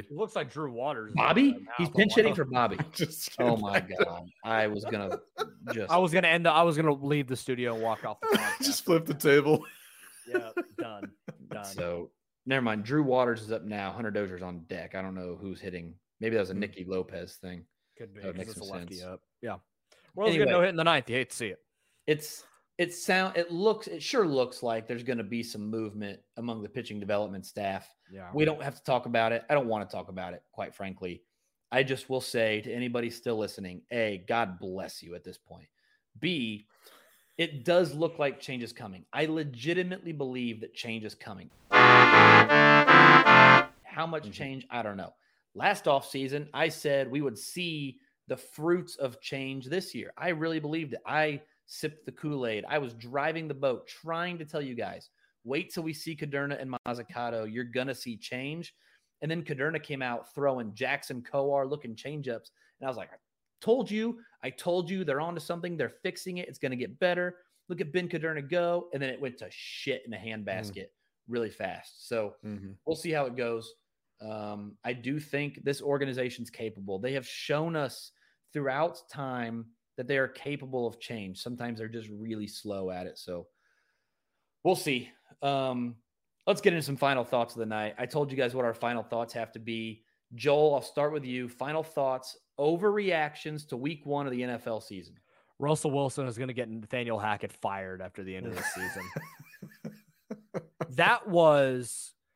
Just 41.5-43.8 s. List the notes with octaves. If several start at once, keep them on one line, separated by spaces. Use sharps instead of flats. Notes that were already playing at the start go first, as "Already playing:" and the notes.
B2 G#3 B3 D4 F4
A2 E3 G#3 B3
D3 A3 D4
D3 F3 B3 C4 E4
C3 F3 A3 D4 F4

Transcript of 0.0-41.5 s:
It looks like Drew Waters. Bobby? He's pinch hitting for Bobby. Just Oh my god! I was gonna just. I was gonna end. The, I was gonna leave the studio and walk off the podcast. just flip the table. yeah, done, done. So never mind. Drew Waters is up now. Hunter Dozier's on deck. I don't know who's hitting. Maybe that was a Hmm. Nicky Lopez thing. Could be. that would 'cause make a some lefty sense. up. Yeah. Well, he's Anyway. gonna no hit in the ninth. You hate to see it. It's it sound it looks it sure looks like there's going to be some movement among the pitching development staff. Yeah. We don't have to talk about it. I don't want to talk about it, quite frankly. I just will say to anybody still listening, A, God bless you at this point. B, it does look like change is coming. I legitimately believe that change is coming.